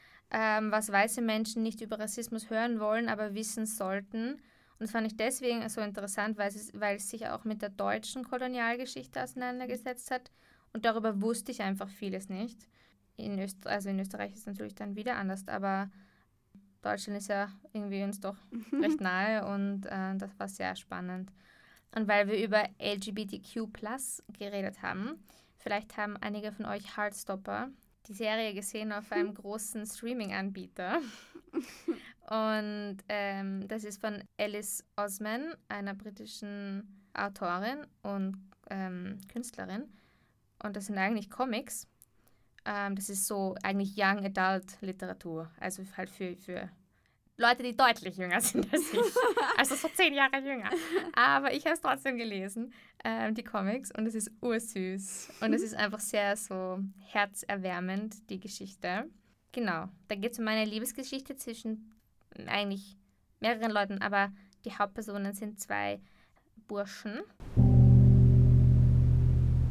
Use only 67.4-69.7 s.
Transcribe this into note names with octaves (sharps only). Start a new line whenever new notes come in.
D#1 B2 G3